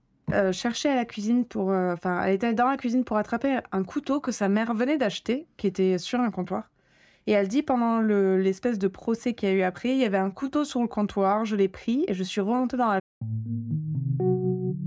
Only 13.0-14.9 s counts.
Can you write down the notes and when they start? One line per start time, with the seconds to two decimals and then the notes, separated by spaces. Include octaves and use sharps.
13.21 A2
13.46 A#3
13.71 D#3
13.95 C3
14.20 F#3 F#4
14.45 F#3
14.69 D3